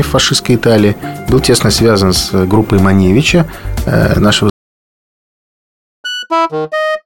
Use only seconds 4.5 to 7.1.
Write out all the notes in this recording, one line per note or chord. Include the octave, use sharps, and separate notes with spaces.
F#6
E4
D#3
D#5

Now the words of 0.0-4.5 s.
в фашистской Италии. Был тесно связан с группой Маневича, нашего